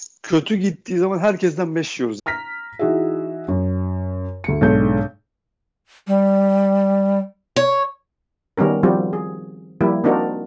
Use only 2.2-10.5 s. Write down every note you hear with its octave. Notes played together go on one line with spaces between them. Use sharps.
A#5 F6 A#6 B6
E3 D#4 F#4 G#4 E5
F#2
D2 C#7
B1 G#2 G#3 D4 A4 G6
G3
C#5
D#3 G3 B3 C#4 A#4
F3 G3 C4 F4 F#4
G#4
F3 G3 A#3 E4
A#3 C4 D4 D#4 F#4 A#4